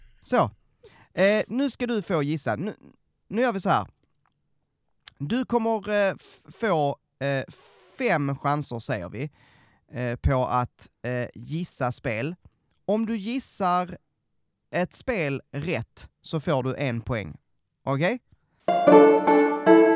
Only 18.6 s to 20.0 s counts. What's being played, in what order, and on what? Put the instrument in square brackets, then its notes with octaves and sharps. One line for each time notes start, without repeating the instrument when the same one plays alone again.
[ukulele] F5
D4 D5
A4
D4 A4
E4 A4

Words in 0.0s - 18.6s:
Så. Eh, nu ska du få gissa. Nu, nu gör vi så här. Du kommer eh, få eh, fem chanser, säger vi, eh, på att eh, gissa spel. Om du gissar ett spel rätt så får du en poäng. Okej?